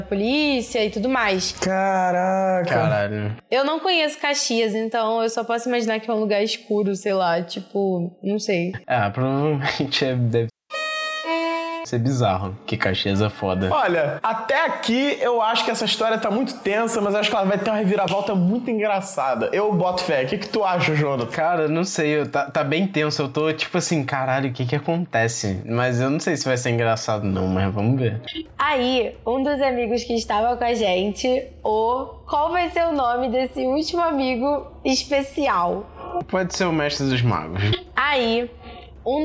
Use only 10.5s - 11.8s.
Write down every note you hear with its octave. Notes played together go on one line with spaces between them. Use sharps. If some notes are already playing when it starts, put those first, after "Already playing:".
D#5
E4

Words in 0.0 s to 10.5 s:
polícia e tudo mais. Caraca. Caralho. Eu não conheço Caxias, então eu só posso imaginar que é um lugar escuro, sei lá, tipo, não sei. Ah, provavelmente é- deve